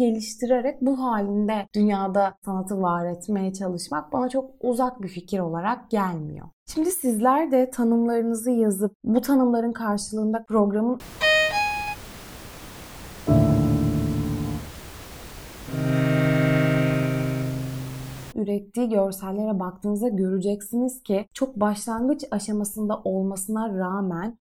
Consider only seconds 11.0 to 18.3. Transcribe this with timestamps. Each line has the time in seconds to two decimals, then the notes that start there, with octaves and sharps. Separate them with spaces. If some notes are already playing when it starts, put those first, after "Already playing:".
11.21 D#5
11.52 G#5
13.27 A#1 D#2 A2 D3 E5
15.71 C3 D#3